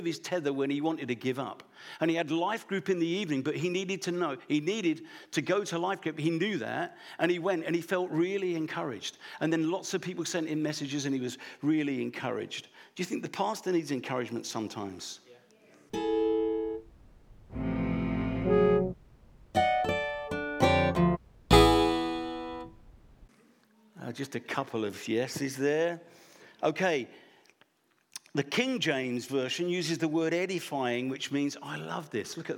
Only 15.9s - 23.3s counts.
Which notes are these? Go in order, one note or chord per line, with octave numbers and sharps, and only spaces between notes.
E4 G#4 A4
A1 C3 F3
F#3 G#4
D5 D#5 F#5
A4 D5
D4
F2 D3 G4 C#5 D5
D2 F3
A1 E3 B3 E4 G#4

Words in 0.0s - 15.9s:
of his tether when he wanted to give up. And he had life group in the evening, but he needed to know, he needed to go to life group. He knew that, and he went and he felt really encouraged. And then lots of people sent him messages and he was really encouraged. Do you think the pastor needs encouragement sometimes?